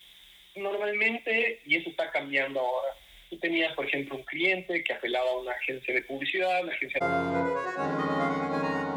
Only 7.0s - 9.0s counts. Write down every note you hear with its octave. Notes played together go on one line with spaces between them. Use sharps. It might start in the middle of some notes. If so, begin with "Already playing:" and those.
Already playing: F#2 C#3 F3 F5
B4
B4
C#5
F#4
F2 D#3 G#3 C#4 C#5
D#5
D#5
F5
F#5
G#5
G#5
A#5
F#5